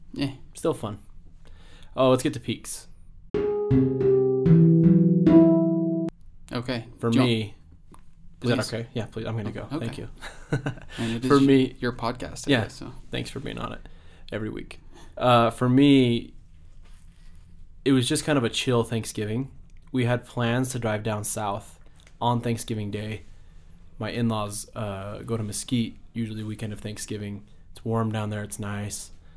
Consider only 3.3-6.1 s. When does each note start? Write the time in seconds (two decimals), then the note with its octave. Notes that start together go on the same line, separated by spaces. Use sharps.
3.34 G#4
3.71 C3
4.01 G4
4.46 E3
4.84 F#3
5.27 E4